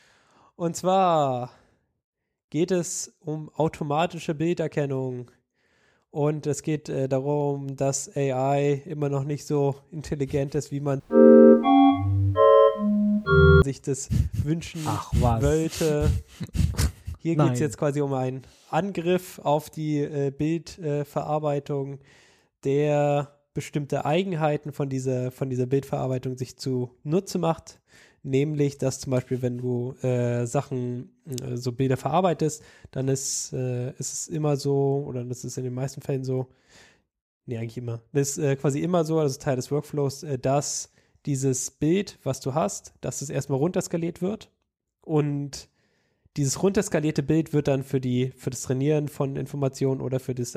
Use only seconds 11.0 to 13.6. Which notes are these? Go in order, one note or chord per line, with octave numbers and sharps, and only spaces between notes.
A#3 D#4 G4 A4 C5
C#4 F5 G5 C#6
G2
A4 C#5 D#5 C6
G#3
E2 D3 E3 G4 C#6 F6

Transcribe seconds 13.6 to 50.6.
sich das wünschen Ach wollte. Hier geht es jetzt quasi um einen Angriff auf die äh, Bildverarbeitung, der bestimmte Eigenheiten von dieser, von dieser Bildverarbeitung sich zu Nutze macht. Nämlich, dass zum Beispiel, wenn du äh, Sachen, äh, so Bilder verarbeitest, dann ist, äh, ist es immer so, oder das ist in den meisten Fällen so, nee, eigentlich immer, das ist äh, quasi immer so, ist Teil des Workflows, äh, dass dieses Bild, was du hast, dass es erstmal runterskaliert wird und dieses runterskalierte Bild wird dann für die, für das Trainieren von Informationen oder für das